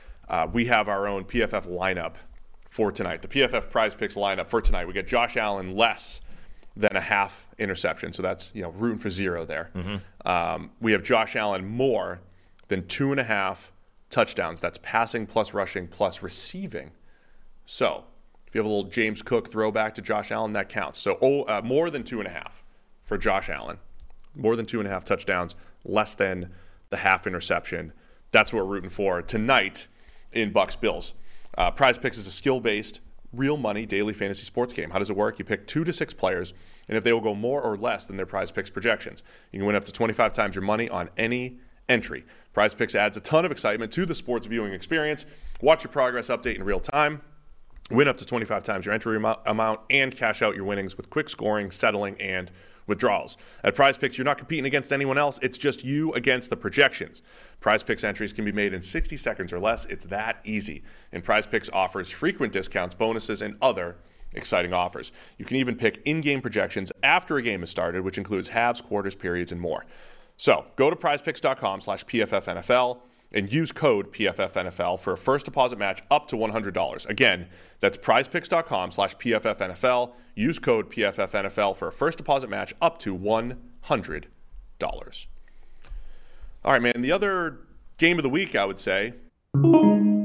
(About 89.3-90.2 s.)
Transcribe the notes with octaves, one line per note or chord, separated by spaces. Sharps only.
C#3
E4
D#4
G#3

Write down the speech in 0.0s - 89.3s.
Uh, we have our own PFF lineup for tonight. The PFF Prize Picks lineup for tonight. We got Josh Allen less than a half interception, so that's you know rooting for zero there. Um, we have Josh Allen more than two and a half touchdowns. That's passing plus rushing plus receiving. So, if you have a little James Cook throwback to Josh Allen, that counts. So, oh, uh, more than two and a half for Josh Allen. More than two and a half touchdowns, less than the half interception. That's what we're rooting for tonight in Bucks Bills. Uh, Prize Picks is a skill based, real money daily fantasy sports game. How does it work? You pick two to six players, and if they will go more or less than their Prize Picks projections, you can win up to 25 times your money on any entry. Prize Picks adds a ton of excitement to the sports viewing experience. Watch your progress update in real time. Win up to 25 times your entry amount and cash out your winnings with quick scoring, settling, and withdrawals. At Prize Picks, you're not competing against anyone else. It's just you against the projections. Prize Picks entries can be made in 60 seconds or less. It's that easy. And Prize Picks offers frequent discounts, bonuses, and other exciting offers. You can even pick in game projections after a game is started, which includes halves, quarters, periods, and more. So go to prizepicks.com slash PFFNFL and use code PFFNFL for a first deposit match up to $100. Again, that's prizepicks.com slash PFFNFL. Use code PFFNFL for a first deposit match up to $100. All right, man. The other game of the week, I would say,